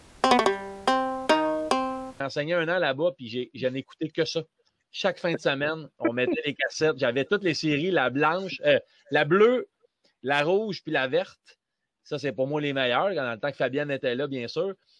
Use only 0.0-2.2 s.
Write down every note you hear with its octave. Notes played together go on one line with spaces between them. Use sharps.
C4
B3
A3
G3
C4
D#3 D#4
C4